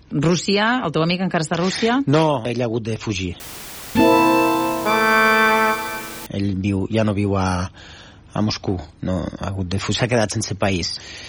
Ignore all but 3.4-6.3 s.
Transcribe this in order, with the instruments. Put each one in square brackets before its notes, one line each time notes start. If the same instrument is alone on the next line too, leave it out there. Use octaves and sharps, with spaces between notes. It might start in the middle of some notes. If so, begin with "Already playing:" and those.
[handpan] A#3 C4 E4 [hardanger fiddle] A5
[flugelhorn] A3 [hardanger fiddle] D6